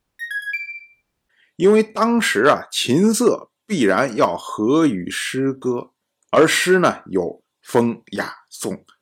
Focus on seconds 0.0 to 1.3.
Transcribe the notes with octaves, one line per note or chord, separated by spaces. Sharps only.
A#6
G#6
G#6
D7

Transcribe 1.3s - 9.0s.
因为当时啊琴瑟。必然要合与诗歌，而诗呢有风雅颂，